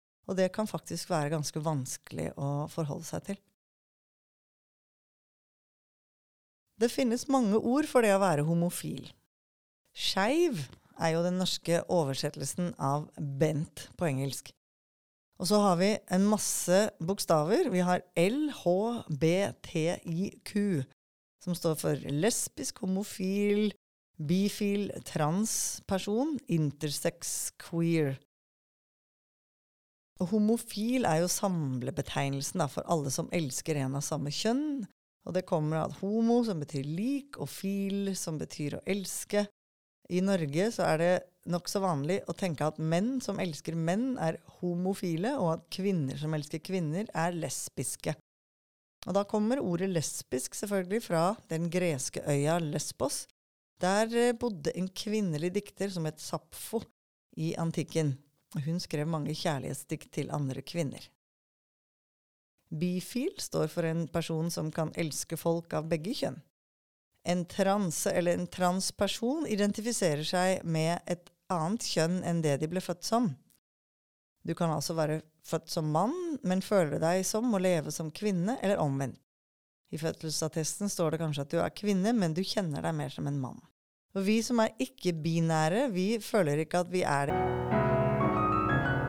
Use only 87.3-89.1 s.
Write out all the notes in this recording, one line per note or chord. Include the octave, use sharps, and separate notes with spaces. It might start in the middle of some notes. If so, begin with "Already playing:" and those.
Already playing: E2 B2 F#3 F#5
F#5
C#2 B2 G#3 E5
A#1 G#2 F#3 C#6
D#6
E6
E1 E2 C#3 G#6
F#6